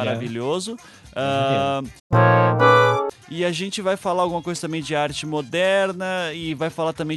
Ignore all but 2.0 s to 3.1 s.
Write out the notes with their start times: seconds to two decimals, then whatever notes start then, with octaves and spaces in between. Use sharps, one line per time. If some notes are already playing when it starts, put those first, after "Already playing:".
2.13 A#2 D#3 F3 A3 A#3 C#5
2.59 C#4 G#4 A4 B4 D6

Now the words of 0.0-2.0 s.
maravilhoso. Ah,